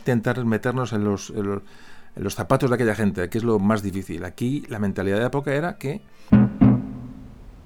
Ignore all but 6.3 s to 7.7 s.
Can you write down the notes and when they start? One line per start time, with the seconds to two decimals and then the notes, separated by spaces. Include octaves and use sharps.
6.32 B2 G#3 C4
6.61 B2 G#3 C4